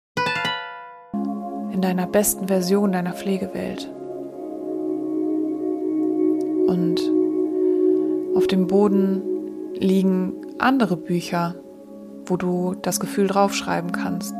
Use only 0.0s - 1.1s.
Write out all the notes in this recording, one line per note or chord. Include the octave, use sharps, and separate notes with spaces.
B4
A5
F5
B5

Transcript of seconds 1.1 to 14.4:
in deiner besten Version deiner Pflegewelt. Und auf dem Boden liegen andere Bücher, wo du das Gefühl draufschreiben kannst.